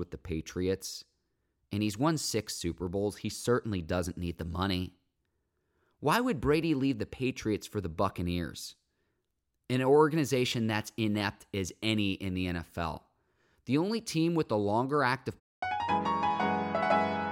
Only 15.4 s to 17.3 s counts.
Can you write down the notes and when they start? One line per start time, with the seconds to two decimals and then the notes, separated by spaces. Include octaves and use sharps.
15.62 F#5
15.71 G#5
15.80 A#5
15.88 F#2 E3 G#3 G#5 B5
16.05 A#5 C#6
16.23 G#5 B5
16.40 F#2 E3 G#3 F#5 A#5
16.75 E5
16.82 F#5
16.90 F#2 E3 G#3 E5 G#5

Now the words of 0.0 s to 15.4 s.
with the Patriots, and he's won six Super Bowls. He certainly doesn't need the money. Why would Brady leave the Patriots for the Buccaneers? An organization that's inept as any in the NFL. The only team with a longer active